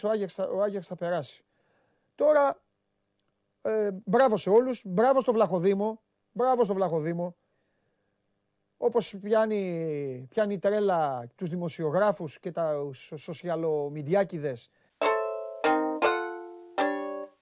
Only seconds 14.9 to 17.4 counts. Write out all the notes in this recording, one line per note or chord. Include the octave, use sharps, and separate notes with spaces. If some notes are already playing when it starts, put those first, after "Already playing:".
A4 C5 C#5 E5
D#3 C4 D#4
F4 A4 D5 F#5
G3 D4 C#5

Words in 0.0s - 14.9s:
ο Άγιαξ, ο Άγιαξ θα περάσει. Τώρα, ε, μπράβο σε όλους, μπράβο στο Βλαχοδήμο, μπράβο στο Βλαχοδήμο. Όπως πιάνει, πιάνει τρέλα τους δημοσιογράφους και τα σοσιαλομιντιάκιδες